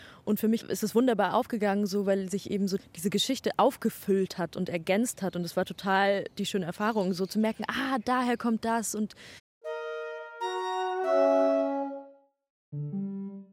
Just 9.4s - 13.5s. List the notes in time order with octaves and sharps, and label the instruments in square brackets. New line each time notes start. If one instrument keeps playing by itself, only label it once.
[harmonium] A#4 [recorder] D#5
[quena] F#4 [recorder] A#5
[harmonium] C#4 [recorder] E5
[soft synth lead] D3
G3